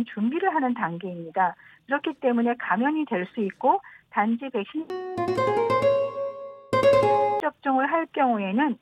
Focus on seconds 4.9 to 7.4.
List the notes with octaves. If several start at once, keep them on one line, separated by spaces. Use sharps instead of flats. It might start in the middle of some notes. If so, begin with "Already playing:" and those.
Already playing: F#4
F4
F#4
C5
G#4
A#4
C5
C#5
C5
C#5
C5
G#4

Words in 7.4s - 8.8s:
접종을 할 경우에는